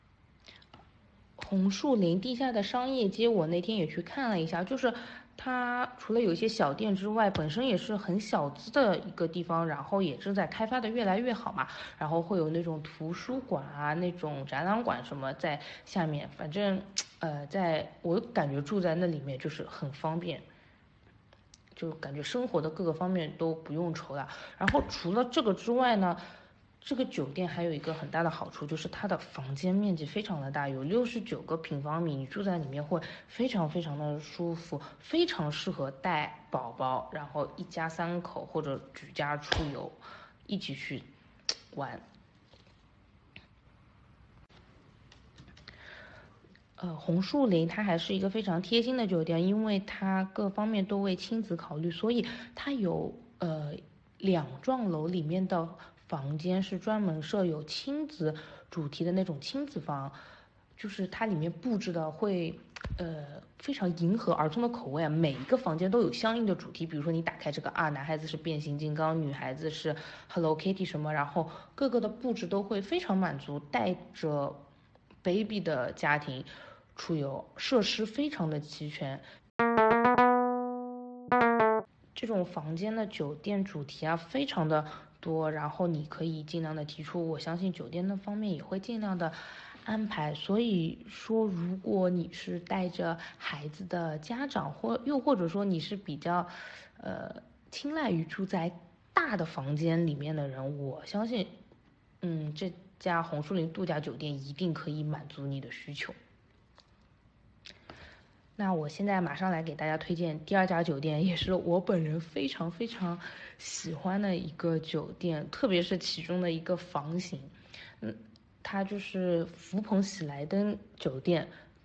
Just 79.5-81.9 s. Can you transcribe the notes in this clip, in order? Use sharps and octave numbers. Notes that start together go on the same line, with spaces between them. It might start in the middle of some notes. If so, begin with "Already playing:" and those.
A#3
A3
A#3
B3
B3
B3
A#3
A3